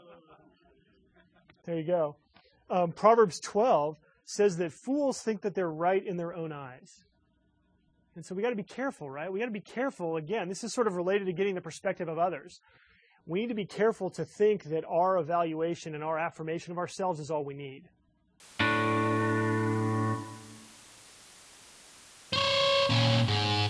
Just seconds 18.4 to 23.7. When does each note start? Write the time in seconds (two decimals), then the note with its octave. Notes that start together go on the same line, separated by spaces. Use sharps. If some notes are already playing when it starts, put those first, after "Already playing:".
18.60 A2 D4
22.33 C5 C#5
22.90 A#2 C#4
23.28 G#2